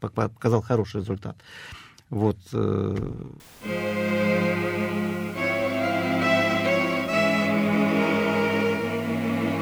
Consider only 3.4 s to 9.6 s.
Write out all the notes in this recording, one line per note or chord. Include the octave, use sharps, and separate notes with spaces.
G#2 F3 G#3 C5
G#2 F3 C4 E4 C#5
F5
E5
C#5
G#2 E3 G#3 C#4 E5
A#4
G#2 E3 A#3 C#4